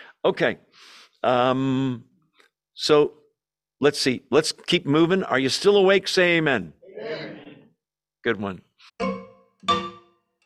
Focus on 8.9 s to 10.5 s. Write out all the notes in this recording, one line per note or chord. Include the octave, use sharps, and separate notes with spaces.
A#3 C5 C#6
F4 B4 A#5 D6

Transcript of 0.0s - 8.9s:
Okay. Um, so let's see. Let's keep moving. Are you still awake? Say amen. amen. Good one.